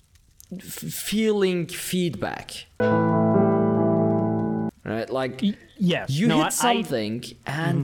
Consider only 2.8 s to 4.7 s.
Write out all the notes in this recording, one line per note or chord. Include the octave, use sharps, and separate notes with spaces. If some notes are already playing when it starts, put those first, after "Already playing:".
Already playing: A2 B4
E3
A2
G3
A2
E3
A2
G3
A2